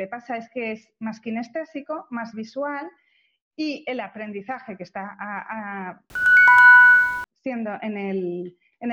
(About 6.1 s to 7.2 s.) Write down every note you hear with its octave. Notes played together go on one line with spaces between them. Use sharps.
F#6
F#6
C#7
B5
F#6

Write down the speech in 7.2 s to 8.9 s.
siendo en el, en